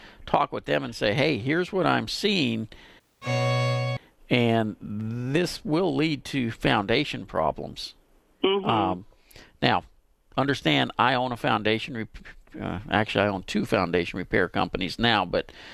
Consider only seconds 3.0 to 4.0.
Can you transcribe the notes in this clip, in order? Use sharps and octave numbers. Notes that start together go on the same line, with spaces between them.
B2 C#5